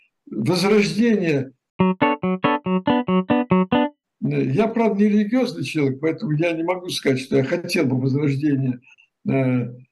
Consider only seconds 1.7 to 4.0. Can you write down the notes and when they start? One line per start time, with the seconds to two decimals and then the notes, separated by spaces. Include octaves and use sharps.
1.80 F#3
2.02 B3 D4 A4 C#5
2.23 F#3
2.44 B3 D4 A4 C#5
2.66 F#3
2.87 B3 D4
3.08 F#3
3.30 B3 D4
3.51 F#3
3.72 B3 D4